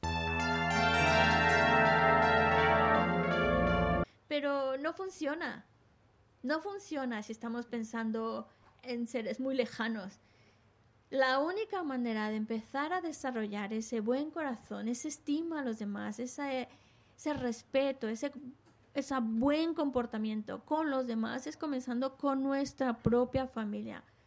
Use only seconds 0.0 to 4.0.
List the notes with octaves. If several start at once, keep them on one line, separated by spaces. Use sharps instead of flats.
E2 A5
E2
F5
E2
G5
A3 A5
A#5
D3
E5
F5
A3 F5
E5
A3 E5
E2
F5
D3
E2 E5
D3 C#5
D5
E2
F3 F5
A3 C#5
D5
A#1
F3 D5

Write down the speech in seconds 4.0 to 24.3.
Pero no funciona. No funciona si estamos pensando en seres muy lejanos. La única manera de empezar a desarrollar ese buen corazón, esa estima a los demás, ese, ese respeto, ese, ese buen comportamiento con los demás es comenzando con nuestra propia familia,